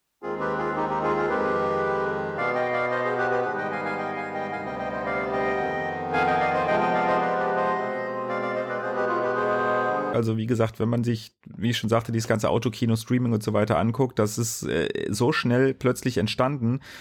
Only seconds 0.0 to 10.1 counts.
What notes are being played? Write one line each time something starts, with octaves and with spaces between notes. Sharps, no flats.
D#2 D#3 G#3 C4 F4 G#4
G4 B4
F4 G#4
D#4 G4
D#4 G4
F4 G#4
F4 G#4
F2 D#3 G#3 G4 B4
B2 B3 D5 F5
D#5 G5
D5 F5
C5 D#5
G#4 C5
G4 B4
G4 B4
G#2 D#3 G3 B3 G#4 C5
D#5 G5
F5 G#5
F5 G#5
D#5 G5
F5 G#5
D#5 G5
D2 C3 G3 B3 F5 G#5
D#5 G5
D#5 G5
C5 D#5
D5 F5
D#5 G5
F2 D#3 B3
F5 G#5
D#5 G5
D5 F5
C5 D#5
C3 F3 G#3 B3 D#5 G5
D#5 G5
D5 F5
C5 D#5
B4 D5
G4 B4
C5 D#5
B2 G#3 C4
D5 F5
D5 F5
C5 D#5
B4 D5
B2 G#3 B3 G#4 C5
G4 B4
F4 G#4
G4 B4
G#4 C5
D3 G3 B3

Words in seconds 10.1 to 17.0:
Also, wie gesagt, wenn man sich, wie ich schon sagte, dieses ganze Autokino, Streaming und so weiter anguckt, das ist äh, so schnell plötzlich entstanden,